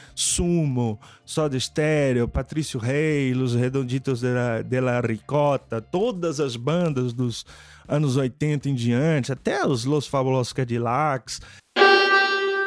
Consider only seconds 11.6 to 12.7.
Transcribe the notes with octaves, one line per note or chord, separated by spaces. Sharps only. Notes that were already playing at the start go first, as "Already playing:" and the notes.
G4
G4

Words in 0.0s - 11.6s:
Sumo, Soda Stereo, Patrício Rey, Los Redonditos de la, de la Ricota, todas as bandas dos anos 80 em diante, até os Los Fabulosos Cadillacs,